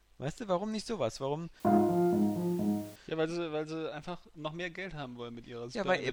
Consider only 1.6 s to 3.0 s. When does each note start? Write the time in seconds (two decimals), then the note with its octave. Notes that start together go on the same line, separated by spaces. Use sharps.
1.65 G#2 F4 F5
1.89 F3
2.12 G#2
2.36 F3
2.59 G#2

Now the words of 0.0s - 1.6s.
Weißt du, warum nicht sowas? Warum?